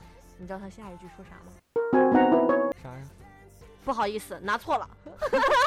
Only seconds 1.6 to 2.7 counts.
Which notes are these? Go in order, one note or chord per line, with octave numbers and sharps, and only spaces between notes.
A#4
C4 F#4 G#5
B3 C4 D#4 F#5 A#5
E4 B4
C#5